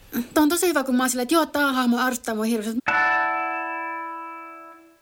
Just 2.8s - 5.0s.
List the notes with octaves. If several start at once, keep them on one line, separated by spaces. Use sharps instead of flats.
E4 D5 F#5 A5 F#6